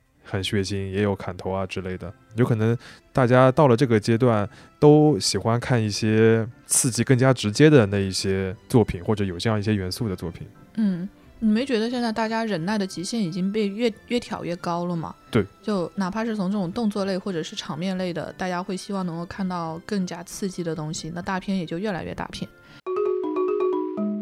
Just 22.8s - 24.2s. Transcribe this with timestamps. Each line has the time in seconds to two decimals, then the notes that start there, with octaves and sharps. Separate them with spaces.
22.86 F#4
22.96 G#4
23.06 F#4
23.24 D#4
23.36 F#4
23.48 G#4
23.60 F#4
23.73 D#4
23.97 G#3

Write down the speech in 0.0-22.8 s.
很血腥，也有砍头啊之类的。有可能大家到了这个阶段，都喜欢看一些刺激更加直接的那一些作品，或者有这样一些元素的作品。嗯，你没觉得现在大家忍耐的极限已经被越越挑越高了吗？对，就哪怕是从这种动作类或者是场面类的，大家会希望能够看到更加刺激的东西，那大片也就越来越大片。